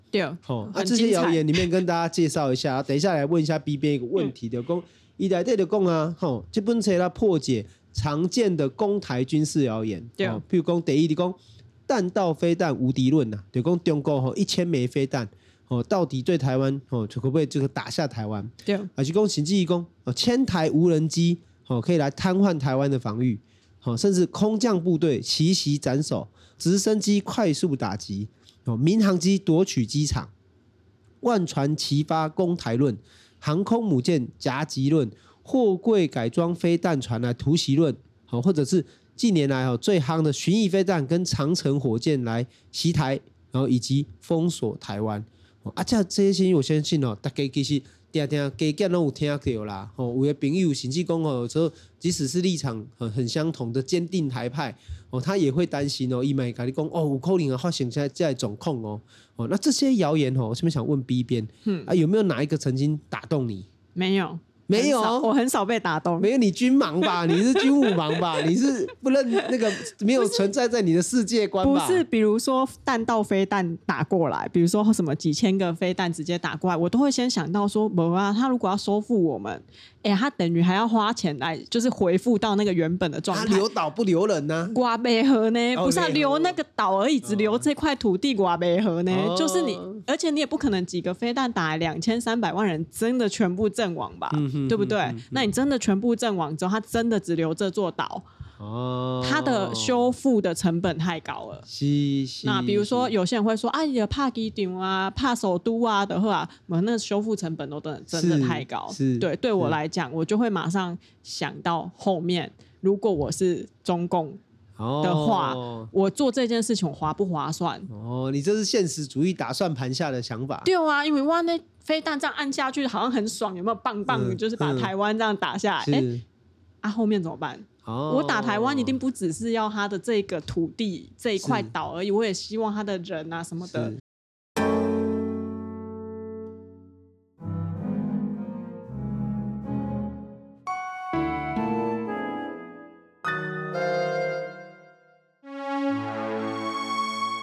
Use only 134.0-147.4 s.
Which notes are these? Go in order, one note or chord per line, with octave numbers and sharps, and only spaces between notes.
F#2 A3 G5
G2 E3
G#1 D#3 F3 G3 G#3 B3
F3 A#3
F1 C2 C3 E3 G#3
D#2 B2 F3 G#3 C#4
F#5 C#6
D2 D3 E4
A#2 A3 A5
F2 B3 D4 G#4
D#3 F#3 D#6 F#6 A6
E3 C5 F5
C#4
A2
C#6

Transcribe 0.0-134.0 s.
对，哦，啊，这些谣言里面跟大家介绍一下。等一下来问一下 B 边一个问题的，讲 一来对的讲啊，吼，这本册它破解常见的攻台军事谣言。对，譬如讲第一的讲弹道飞弹无敌论呐，就讲中国吼一千枚飞弹。哦，到底对台湾哦，可不可以这个打下台湾？对，而且讲行机一攻哦，千台无人机哦，可以来瘫痪台湾的防御，哦，甚至空降部队奇袭斩首，直升机快速打击哦，民航机夺取机场，万船齐发攻台论，航空母舰夹击论，货柜改装飞弹船来突袭论，好，或者是近年来哦最夯的巡弋飞弹跟长城火箭来袭台，然后以及封锁台湾。啊，这这些信我相信哦，大家其实听听加减都有听到啦。哦，有的朋友甚至讲哦，有时候即使是立场很很相同的坚定台派哦，他也会担心哦，伊麦跟你讲哦，有可能啊发生在在总控哦 哦，那这些谣言哦，我这边想问 B 边，嗯啊，有没有哪一个曾经打动你？没有。没有，我很少被打动。没有，你军盲吧？你是军武盲吧？你是不认那个没有存在在你的世界观吧？不是，比如说弹道飞弹打过来，比如说什么几千个飞弹直接打过来，我都会先想到说，不啊，他如果要收复我们。哎，他等于还要花钱来，就是回复到那个原本的状态。他留岛不留人呢？瓜贝河呢？不是啊，留那个岛而已，只留这块土地。瓜贝河呢？就是你，而且你也不可能几个飞弹打两千三百万人，真的全部阵亡吧？对不对？那你真的全部阵亡之后，它真的只留这座岛？哦，它的修复的成本太高了。是是。那比如说，有些人会说：“哎呀，怕机场啊，怕首都啊的话，我那修复成本都真的真的太高。”是。对，对我来讲，我就会马上想到后面，如果我是中共的话，我做这件事情我划不划算？哦，你这是现实主义打算盘下的想法。对啊，因为哇，那飞弹这样按下去好像很爽，有没有棒棒？就是把台湾这样打下来，哎，啊，后面怎么办？Oh, 我打台湾一定不只是要他的这个土地这一块岛而已，我也希望他的人啊什么的，